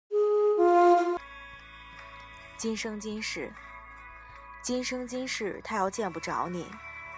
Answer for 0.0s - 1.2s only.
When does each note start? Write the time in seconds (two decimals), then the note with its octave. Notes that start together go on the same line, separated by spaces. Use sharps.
0.11 G#4
0.57 F4
0.97 F4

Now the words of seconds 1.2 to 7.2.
今生今世，今生今世，他要见不着你，